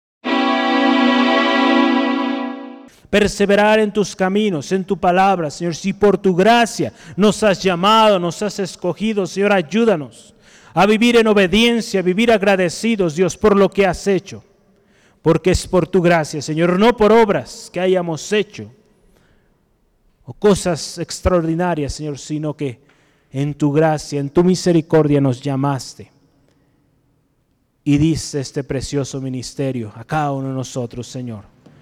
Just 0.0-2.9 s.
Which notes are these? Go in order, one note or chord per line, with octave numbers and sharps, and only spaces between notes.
B3 C#4 E4 G4